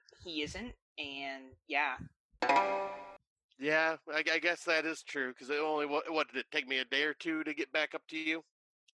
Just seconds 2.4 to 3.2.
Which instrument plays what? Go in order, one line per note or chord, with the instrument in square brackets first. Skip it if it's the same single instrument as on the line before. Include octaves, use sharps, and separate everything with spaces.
[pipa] B2
C#3
G3